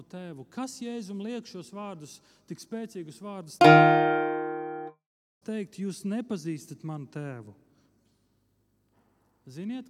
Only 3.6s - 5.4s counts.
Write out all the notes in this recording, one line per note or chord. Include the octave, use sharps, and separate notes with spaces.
D#3 F4